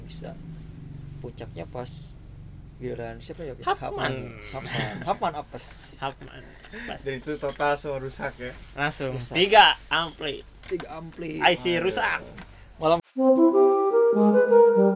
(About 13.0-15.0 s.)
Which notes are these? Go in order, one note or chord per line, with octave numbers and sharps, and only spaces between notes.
C4
E4
G4
A#4
G#3
B4
A#4
G3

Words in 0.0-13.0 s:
bisa puncaknya pas giliran siapa ya Hapman. Hapman Hapman apes Hapman pas Dan itu total semua rusak ya. langsung Rusak. tiga ampli tiga ampli IC Aduh. rusak malam